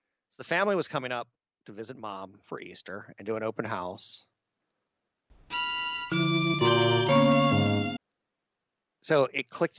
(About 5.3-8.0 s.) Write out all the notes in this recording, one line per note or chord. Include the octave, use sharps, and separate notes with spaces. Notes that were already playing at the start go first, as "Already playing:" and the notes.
B5 F6
D3 F3 E4 D6
A#2 F#4 D5 A#5 C6 G6
D3 A#3 B3 C#4 C#5 F5
G#2